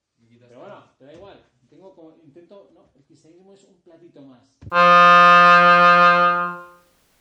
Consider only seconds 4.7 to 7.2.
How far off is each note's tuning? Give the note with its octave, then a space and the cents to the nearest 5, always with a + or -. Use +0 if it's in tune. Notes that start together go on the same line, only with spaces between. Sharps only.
F3 +10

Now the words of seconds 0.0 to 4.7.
Pero bueno, te da igual. Tengo como, intento, no, el cristianismo es un platito más.